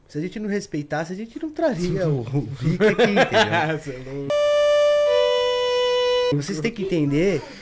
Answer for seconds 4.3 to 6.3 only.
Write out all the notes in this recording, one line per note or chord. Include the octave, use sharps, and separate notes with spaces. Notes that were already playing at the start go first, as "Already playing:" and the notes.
Already playing: D5
B4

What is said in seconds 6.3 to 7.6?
e vocês têm que entender